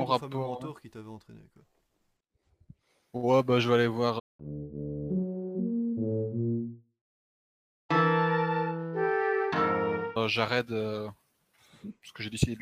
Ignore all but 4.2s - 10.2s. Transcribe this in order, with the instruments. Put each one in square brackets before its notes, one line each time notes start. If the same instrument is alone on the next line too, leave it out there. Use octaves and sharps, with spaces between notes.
[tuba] D2
D2
F#3
A#3
A2
A#2
[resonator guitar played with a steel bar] E3 [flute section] A#4 A5
[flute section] G4 A4
[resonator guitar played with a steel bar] F2 G#2 [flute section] A#4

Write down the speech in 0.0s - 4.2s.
mon fameux rapport. mentor qui t'avait entraîné. Quoi. Ouais, bah je vais aller voir